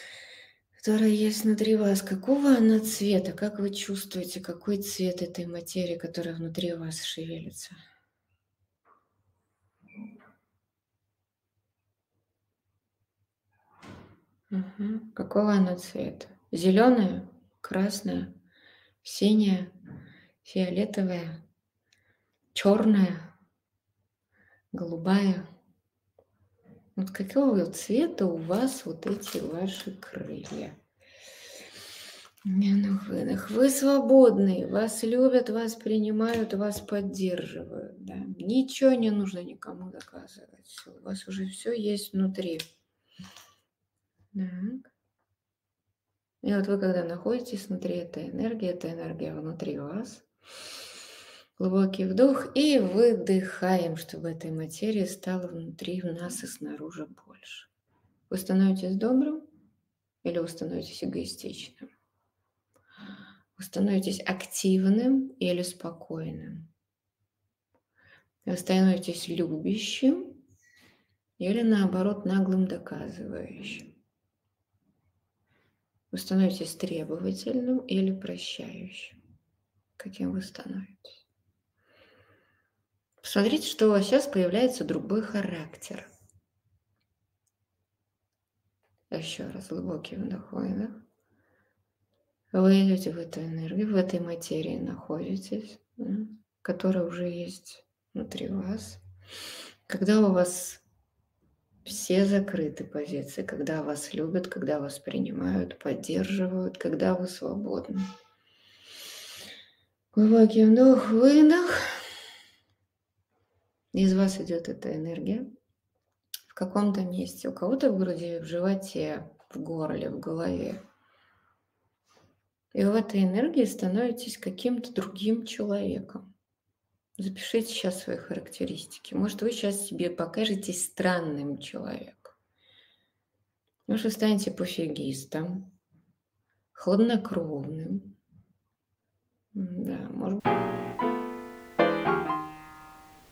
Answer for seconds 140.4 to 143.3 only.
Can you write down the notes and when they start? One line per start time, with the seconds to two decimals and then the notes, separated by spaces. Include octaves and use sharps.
140.45 B1 A#2 G4 G#4 G5 G#5
140.99 A3 B3 F4 B5
141.79 E3 G#3 D4 B4 C5 D5
142.05 D#2 F3 G4 G#4 C#6 F6
142.25 D#3 C6